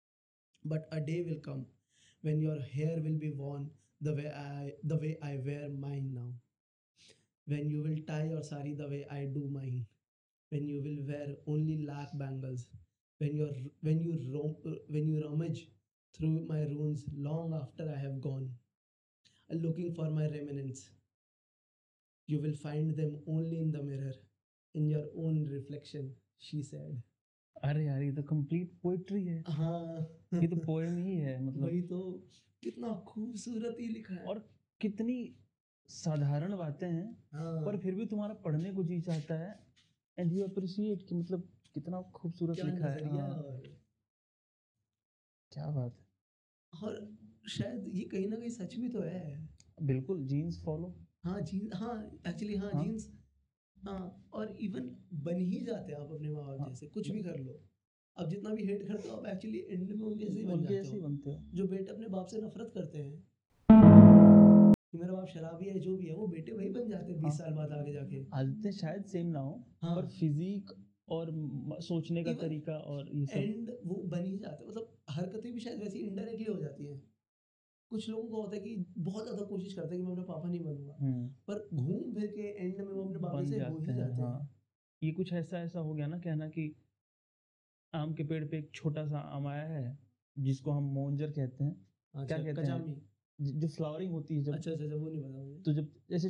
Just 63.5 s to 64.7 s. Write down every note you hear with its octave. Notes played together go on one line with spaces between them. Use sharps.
A3
G#2 E3 G#3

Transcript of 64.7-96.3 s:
कि मेरा बाप शराबी है जो भी है वो बेटे वही बन जाते हैं बीस हाँ। साल बाद आगे जाके। आदतें शायद सेम ना हो हाँ। पर फिजिक और सोचने का तरीका और ये सब। एंड वो बन ही जाते हैं मतलब हरकतें भी शायद वैसी इनडायरेक्टली हो जाती हैं। कुछ लोगों को होता है कि बहुत ज़्यादा कोशिश करते हैं कि मैं अपने पापा नहीं बनूँगा हम्म, पर घूम फिर के एंड में वो अपने पापा से हो ही जाते हैं हाँ। ये कुछ ऐसा ऐसा हो गया ना कहना कि आम के पेड़ पे एक छोटा सा आम आया है जिसको हम मोंजर कहते हैं। अच्छा, क्या कहते हैं? ज- फ्लावरिंग होती है जब अच्छा अच्छा अच्छा वो नहीं पता मुझे। तो जब ऐसे